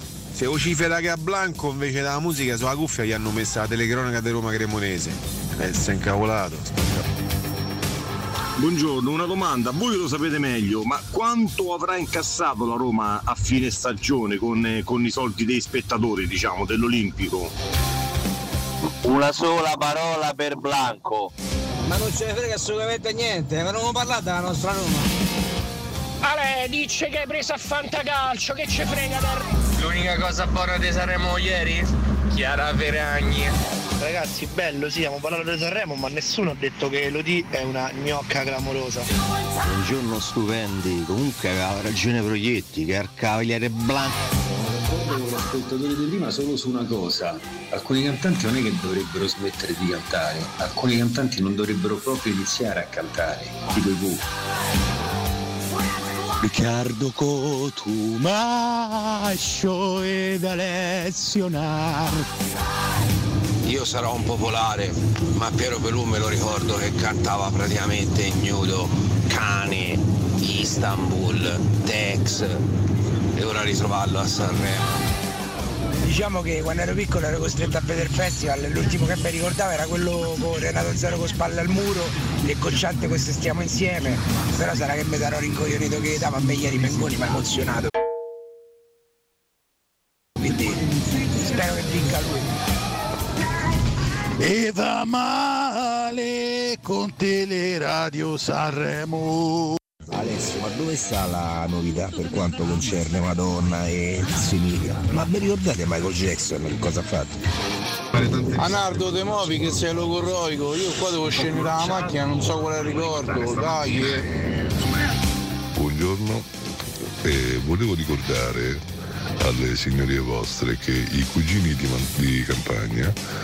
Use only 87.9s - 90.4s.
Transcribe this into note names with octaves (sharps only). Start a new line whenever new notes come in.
A#4 E5 A5